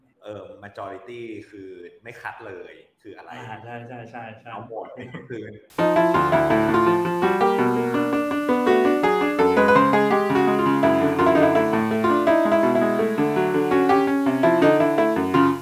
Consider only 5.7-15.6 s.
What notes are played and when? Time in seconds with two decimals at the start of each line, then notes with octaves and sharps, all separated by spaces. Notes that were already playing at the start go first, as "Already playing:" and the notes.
5.78 F3 D#4
5.96 F3 E4
6.14 D2 F4
6.32 D2 E4
6.50 A2 E4
6.69 A2
6.74 F4
6.86 F3
7.05 F3
7.22 G3 F#4
7.41 A#3 G4
7.58 B2
7.76 A#3
7.94 D4
8.13 D4
8.31 D4
8.49 B3
8.66 A3 F#4
8.85 D4
9.03 F#3 G#4
9.21 D4
9.39 F#2 A4
9.57 G#3 B4
9.68 B4
9.75 C#3 C5
9.93 G#3 G#4
10.10 G#3 G4
10.30 C#3
10.35 F#4
10.47 G#3
10.59 F4
10.66 C#3
10.83 F#2 E4
11.01 D3
11.19 F#2 F4
11.26 E4
11.35 D3 D#4
11.43 E4
11.55 A3 E4
11.73 A2
11.91 A3
12.04 F4
12.10 D4
12.27 D#4 E4
12.45 G#3
12.52 E4
12.63 B2
12.75 E4
12.81 G#3
12.99 A3
13.18 D3
13.36 F#3
13.54 D3
13.71 C#4 F#4
13.89 C#4 G4
14.07 C#4
14.26 C3
14.43 F3 E4
14.61 D3 D#4
14.80 D3 E4
14.98 A3 E4
15.16 F#2
15.34 C#3 F4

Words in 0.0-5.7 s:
เออ majority คือไม่คัดเลยคืออะไรอ่าใช่ใช่ใช่ใช่เอาหมดนี่ก็คือ